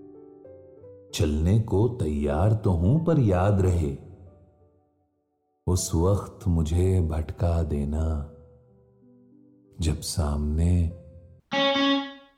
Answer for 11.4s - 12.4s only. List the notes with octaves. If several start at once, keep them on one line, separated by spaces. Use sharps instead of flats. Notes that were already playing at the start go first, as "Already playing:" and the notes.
C#4
C#4